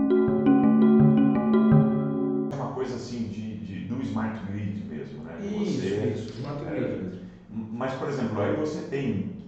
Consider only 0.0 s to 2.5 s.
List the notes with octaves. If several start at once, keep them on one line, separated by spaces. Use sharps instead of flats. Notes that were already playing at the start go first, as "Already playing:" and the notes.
Already playing: A3 C#4
F#4
D3
C#4
A3
F#4
D3
C#4
A3
F#4
D3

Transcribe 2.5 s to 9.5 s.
uma coisa assim de, de, do smart grid mesmo, né? Isso, você, isso, smart grid mesmo. Mas, por exemplo, aí você tem